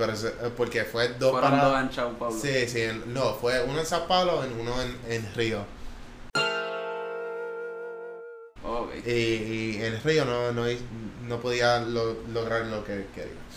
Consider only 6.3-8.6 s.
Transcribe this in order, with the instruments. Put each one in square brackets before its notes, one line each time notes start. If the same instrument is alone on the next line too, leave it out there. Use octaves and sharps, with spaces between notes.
[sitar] F3 A3 G#4 [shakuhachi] A#4 [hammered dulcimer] E5 A5 [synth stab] F6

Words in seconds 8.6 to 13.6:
Y, y en Río no, no, no podía lo- lograr lo que quería.